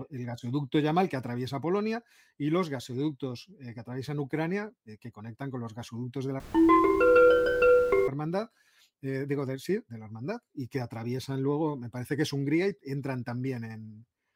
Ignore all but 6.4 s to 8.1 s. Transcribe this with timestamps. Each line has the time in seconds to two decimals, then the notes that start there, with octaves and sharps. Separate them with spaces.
6.54 E4
6.69 F#4
6.84 G4
7.00 B4
7.16 B4
7.30 C#5
7.46 C#5
7.62 B4
7.92 G4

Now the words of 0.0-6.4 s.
gasoducto Yamal que atraviesa Polonia y los gasoductos eh, que atraviesan Ucrania, eh, que conectan con los gasoductos de la